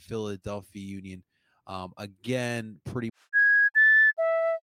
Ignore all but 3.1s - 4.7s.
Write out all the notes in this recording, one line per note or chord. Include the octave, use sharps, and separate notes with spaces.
G#6
A6
E5